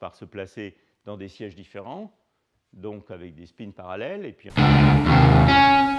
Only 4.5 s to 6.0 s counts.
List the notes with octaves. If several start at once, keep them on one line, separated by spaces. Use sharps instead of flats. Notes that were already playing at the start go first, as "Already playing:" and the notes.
C#2 D3
D#2 C3
C#4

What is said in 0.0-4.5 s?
par se placer dans des sièges différents, donc avec des spins parallèles, et puis